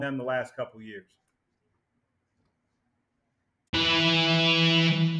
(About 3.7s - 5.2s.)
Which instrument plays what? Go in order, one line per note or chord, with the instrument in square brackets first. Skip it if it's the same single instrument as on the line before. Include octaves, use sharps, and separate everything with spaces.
[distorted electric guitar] E3 B4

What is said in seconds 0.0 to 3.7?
them the last couple years.